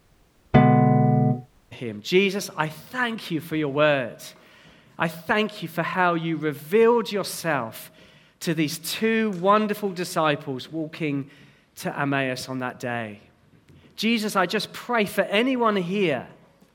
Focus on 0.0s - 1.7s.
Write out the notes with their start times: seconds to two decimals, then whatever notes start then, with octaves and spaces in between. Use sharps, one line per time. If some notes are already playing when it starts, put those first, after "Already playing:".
0.54 B2 D3 G#3 B3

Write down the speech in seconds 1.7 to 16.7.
Him. Jesus, I thank you for your word. I thank you for how you revealed yourself to these two wonderful disciples walking to Emmaus on that day. Jesus, I just pray for anyone here